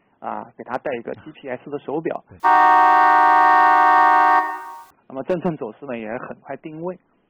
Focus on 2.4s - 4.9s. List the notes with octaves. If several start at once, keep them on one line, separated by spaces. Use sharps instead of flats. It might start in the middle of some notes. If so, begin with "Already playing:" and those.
D#4 F#4 G4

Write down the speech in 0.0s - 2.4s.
啊，给他带一个 GPS 的手表，